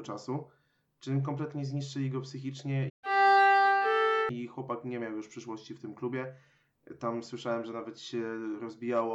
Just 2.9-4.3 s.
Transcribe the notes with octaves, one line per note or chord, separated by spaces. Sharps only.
G4
A4